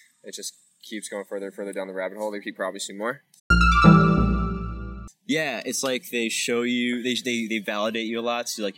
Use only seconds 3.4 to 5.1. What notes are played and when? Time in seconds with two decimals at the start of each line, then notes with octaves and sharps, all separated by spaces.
3.50 A#1 F6
3.61 E6
3.72 D6
3.82 A2 E3 G3 E6
4.17 A#1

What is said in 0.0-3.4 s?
it just keeps going further and further down the rabbit hole. They keep promising more.